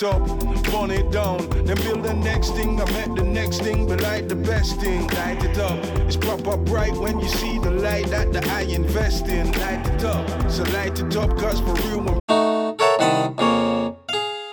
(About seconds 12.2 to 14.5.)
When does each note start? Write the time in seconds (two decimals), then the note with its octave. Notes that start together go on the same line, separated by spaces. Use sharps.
12.29 A3 D#4 F#4
12.79 A4 A#4 C#5 E5 F#5 A5
12.99 C2 D#3 F#5 A5 B5 D#6
13.38 F2 C#3 A#3 C#5
14.09 G#4 F5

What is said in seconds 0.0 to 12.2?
up, burn it down. Then build the next thing. I met the next thing, but like the best thing. Light it up. It's proper bright when you see the light that the eye invest in. Light it up. So light it up, cause for real, when